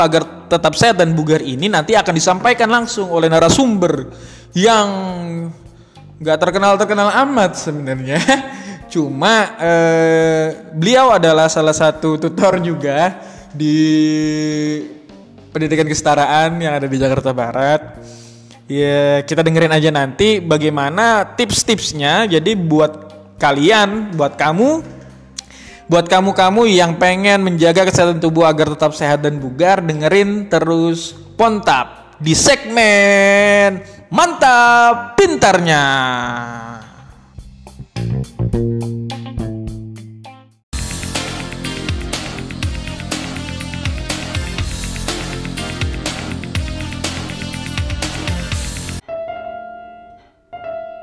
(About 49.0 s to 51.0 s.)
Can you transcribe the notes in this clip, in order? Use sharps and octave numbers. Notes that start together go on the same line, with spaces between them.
E5
F5
E5
F5
F5
E5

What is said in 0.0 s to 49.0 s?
agar tetap sehat dan bugar ini nanti akan disampaikan langsung oleh narasumber yang nggak terkenal terkenal amat sebenarnya. Cuma eh, beliau adalah salah satu tutor juga di pendidikan kesetaraan yang ada di Jakarta Barat. Ya kita dengerin aja nanti bagaimana tips-tipsnya. Jadi buat kalian buat kamu buat kamu-kamu yang pengen menjaga kesehatan tubuh agar tetap sehat dan bugar dengerin terus Pontap di segmen Mantap pintarnya.